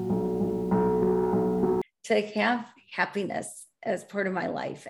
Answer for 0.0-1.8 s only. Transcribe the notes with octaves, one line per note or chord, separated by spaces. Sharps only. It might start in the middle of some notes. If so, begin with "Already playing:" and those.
Already playing: A#2 F#3
B1
B1
B1
F#3
B1
F#3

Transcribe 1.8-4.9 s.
to have happiness as part of my life.